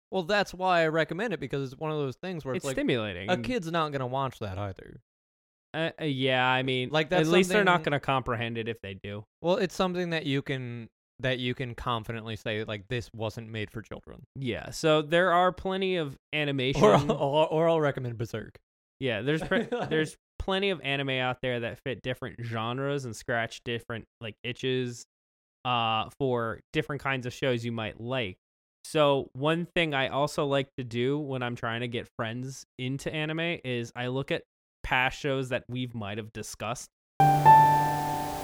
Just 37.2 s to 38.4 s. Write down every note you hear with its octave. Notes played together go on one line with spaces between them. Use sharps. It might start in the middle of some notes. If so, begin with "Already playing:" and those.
Already playing: D3 G5
A5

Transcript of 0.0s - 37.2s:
Well, that's why I recommend it because it's one of those things where It's, it's, like stimulating. a kid's not gonna watch that either. Uh, uh, yeah, I mean, Like, at least they're not going to comprehend it if they do. Well, it's something that you can that you can confidently say like this wasn't made for children. Yeah. So there are plenty of animation. Or I'll, or, or I'll recommend Berserk. yeah, there's pre- there's plenty of anime out there that fit different genres and scratch different like itches uh for different kinds of shows you might like. So one thing I also like to do when I'm trying to get friends into anime is I look at past shows that we might have discussed,